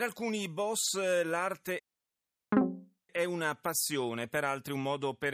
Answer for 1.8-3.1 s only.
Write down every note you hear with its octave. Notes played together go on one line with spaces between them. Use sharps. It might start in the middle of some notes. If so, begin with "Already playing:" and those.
F#3 G#3 C4